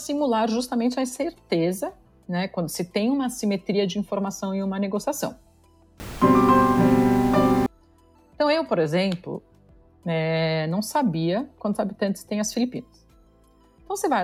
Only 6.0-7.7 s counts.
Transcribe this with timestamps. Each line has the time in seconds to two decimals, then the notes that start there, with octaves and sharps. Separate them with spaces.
6.22 B2 G3 C4 C6
6.35 D6
6.48 C5 C6
6.77 B2 G3 C4
7.33 B2 G3 C4 D5 D6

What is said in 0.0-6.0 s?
simular justamente a incerteza, né, quando se tem uma simetria de informação em uma negociação.